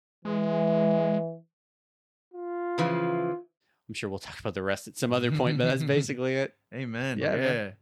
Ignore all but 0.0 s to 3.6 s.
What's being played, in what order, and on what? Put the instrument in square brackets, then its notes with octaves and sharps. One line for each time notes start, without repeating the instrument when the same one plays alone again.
[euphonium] E3 [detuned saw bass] G#3
[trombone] F4
[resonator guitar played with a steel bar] C#3 E3 F3